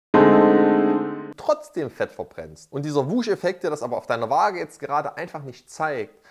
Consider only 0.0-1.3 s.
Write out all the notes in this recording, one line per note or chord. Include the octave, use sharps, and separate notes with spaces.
D3 G#3 A3 C4 D#4